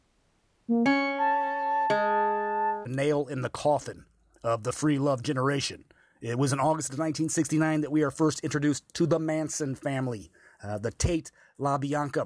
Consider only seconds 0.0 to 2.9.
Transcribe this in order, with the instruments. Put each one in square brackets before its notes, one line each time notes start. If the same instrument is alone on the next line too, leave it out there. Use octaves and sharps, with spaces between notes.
[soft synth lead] A#3
[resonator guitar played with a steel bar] C#4 [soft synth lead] C#7
[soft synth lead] A5
[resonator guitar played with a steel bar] G#3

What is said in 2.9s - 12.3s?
a nail in the coffin of the free love generation, it was in August of 1969 that we are first introduced to the Manson family, uh, the Tate LaBianca